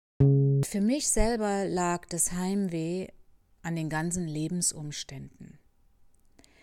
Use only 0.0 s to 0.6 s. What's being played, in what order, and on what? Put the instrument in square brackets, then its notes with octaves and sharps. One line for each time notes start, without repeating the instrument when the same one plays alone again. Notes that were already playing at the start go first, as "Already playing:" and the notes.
[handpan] C#3